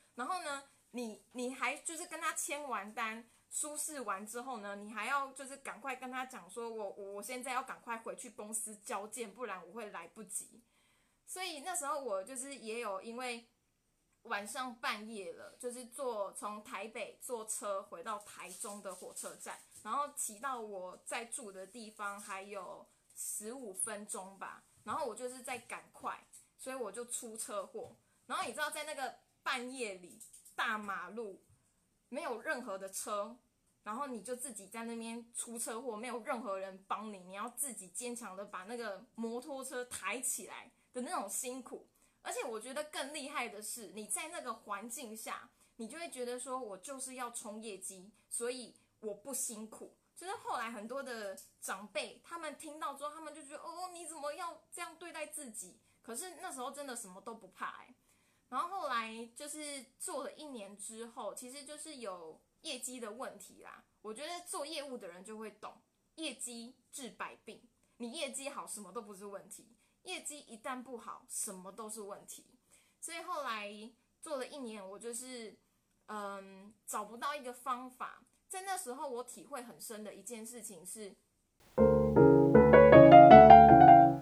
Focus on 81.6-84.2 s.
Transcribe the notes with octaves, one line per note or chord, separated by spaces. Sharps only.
D2 A#4 C5
C#3 E3 G#4 A#4
D2 A4 B4
B4 C#5
C#3 E3 C#5 D#5
D#5 F5
D2 E5 F#5
F5 G5
C#3 E3 F5 G5
F#5
F5 G5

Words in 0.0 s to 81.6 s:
然后呢，你你还就是跟他签完单、舒适完之后呢，你还要就是赶快跟他讲说，我我我现在要赶快回去公司交件，不然我会来不及。所以那时候我就是也有因为晚上半夜了，就是坐从台北坐车回到台中的火车站，然后骑到我在住的地方还有十五分钟吧。然后我就是在赶快，所以我就出车祸。然后你知道，在那个半夜里，大马路没有任何的车，然后你就自己在那边出车祸，没有任何人帮你，你要自己坚强的把那个摩托车抬起来的那种辛苦。而且我觉得更厉害的是，你在那个环境下，你就会觉得说，我就是要冲业绩，所以我不辛苦。就是后来很多的长辈，他们听到之后，他们就觉得哦，你怎么要这样对待自己？可是那时候真的什么都不怕哎。然后后来就是做了一年之后，其实就是有业绩的问题啦。我觉得做业务的人就会懂，业绩治百病。你业绩好，什么都不是问题；业绩一旦不好，什么都是问题。所以后来做了一年，我就是嗯，找不到一个方法。在那时候，我体会很深的一件事情是，